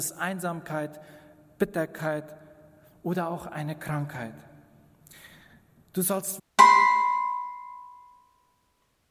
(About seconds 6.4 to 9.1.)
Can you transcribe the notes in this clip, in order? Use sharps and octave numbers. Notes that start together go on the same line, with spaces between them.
B5 C6